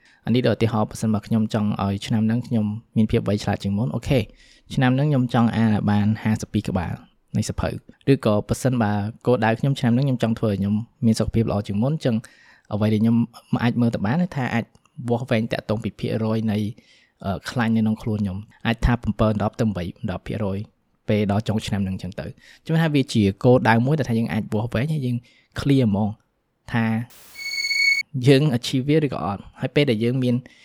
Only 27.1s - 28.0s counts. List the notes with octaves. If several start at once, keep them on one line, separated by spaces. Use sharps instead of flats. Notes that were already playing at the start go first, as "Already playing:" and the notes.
C#7